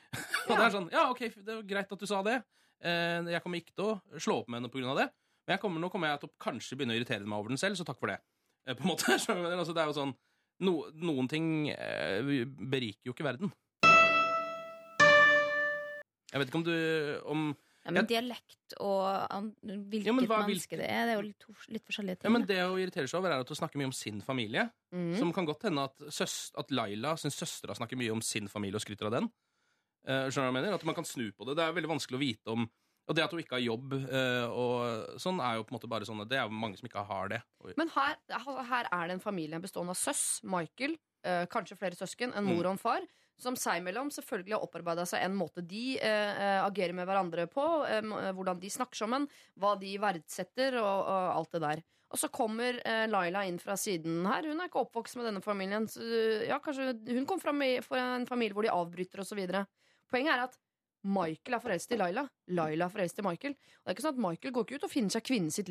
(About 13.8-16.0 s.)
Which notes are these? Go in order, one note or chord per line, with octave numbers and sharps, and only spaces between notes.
E5
D5